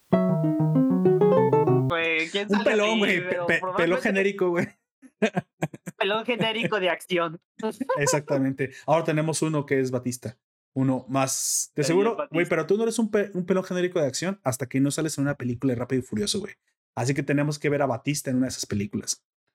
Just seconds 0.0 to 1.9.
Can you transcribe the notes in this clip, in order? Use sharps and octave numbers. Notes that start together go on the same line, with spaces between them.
F#3 E5
D#3
D#4
D#3
C4
F#3
D#3 F#4
F#3 G#4
C5
C3 A4
D#3 A4
C3 F#4